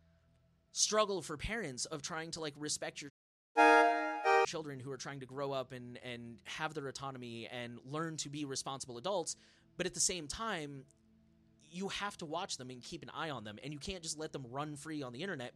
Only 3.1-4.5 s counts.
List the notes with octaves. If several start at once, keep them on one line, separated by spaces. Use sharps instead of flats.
D#4 A#4 F5 G#5
G4 A#4 D#5 G5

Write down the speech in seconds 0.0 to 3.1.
struggle for parents of trying to like respect your